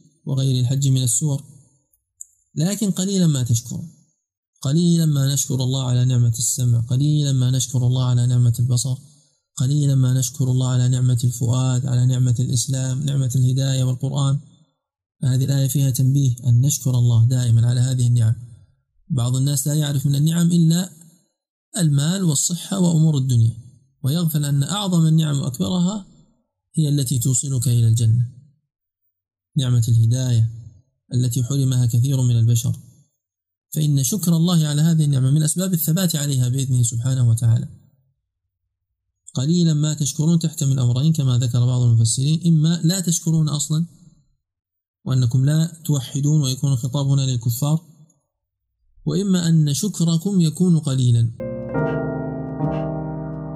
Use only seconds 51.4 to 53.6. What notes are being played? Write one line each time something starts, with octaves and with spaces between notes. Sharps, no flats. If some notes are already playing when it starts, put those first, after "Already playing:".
Already playing: C2 A#2 C5
C5
D2 C3 D#3 A#4
C2 C3 D#3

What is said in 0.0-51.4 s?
وغير الحج من السور. لكن قليلا ما تشكرون قليلا ما نشكر الله على نعمة السمع قليلا ما نشكر الله على نعمة البصر. قليلا ما نشكر الله على نعمة الفؤاد على نعمة الإسلام نعمة الهداية والقرآن. هذه الآية فيها تنبيه أن نشكر الله دائما على هذه النعم. بعض الناس لا يعرف من النعم إلا المال والصحة وأمور الدنيا. ويغفل أن أعظم النعم وأكبرها هي التي توصلك إلى الجنة. نعمة الهداية التي حرمها كثير من البشر. فإن شكر الله على هذه النعمة من أسباب الثبات عليها بإذنه سبحانه وتعالى. قليلا ما تشكرون تحتمل أمرين كما ذكر بعض المفسرين. إما لا تشكرون أصلا وأنكم لا توحدون ويكون الخطاب هنا للكفار. وإما أن شكركم يكون قليلا.